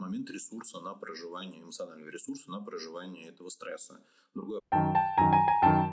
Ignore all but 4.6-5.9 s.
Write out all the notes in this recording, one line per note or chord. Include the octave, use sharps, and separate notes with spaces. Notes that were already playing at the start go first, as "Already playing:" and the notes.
F#2 D#3 G5 A5
G5 A5
F#2 D#3 G#5 A#5
G#5 A#5
G#5 A#5
F#2 D#3 G5 A5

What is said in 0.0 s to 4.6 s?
момент ресурса на проживание, эмоционального ресурса на проживание этого стресса. Другой